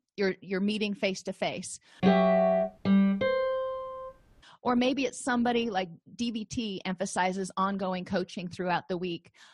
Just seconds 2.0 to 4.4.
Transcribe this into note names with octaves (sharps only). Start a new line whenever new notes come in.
F#3 F#4 G4 E5
G3
C5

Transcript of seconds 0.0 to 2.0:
you're you're meeting face to face